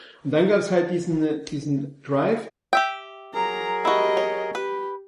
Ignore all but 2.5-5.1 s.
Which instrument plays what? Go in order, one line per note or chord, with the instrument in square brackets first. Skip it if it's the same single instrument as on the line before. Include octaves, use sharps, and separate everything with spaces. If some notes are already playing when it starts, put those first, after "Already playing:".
[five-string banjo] G4 E5 G5
[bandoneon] F#3 G#4 A#4 [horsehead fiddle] A#5
[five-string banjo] E4 F#4 [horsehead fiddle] G4 D#5
[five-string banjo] C#5
[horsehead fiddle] G4 [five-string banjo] B4